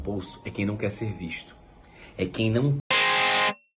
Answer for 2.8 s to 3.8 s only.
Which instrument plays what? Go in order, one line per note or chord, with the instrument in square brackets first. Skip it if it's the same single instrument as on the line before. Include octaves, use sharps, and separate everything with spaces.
[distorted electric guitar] G#3 C4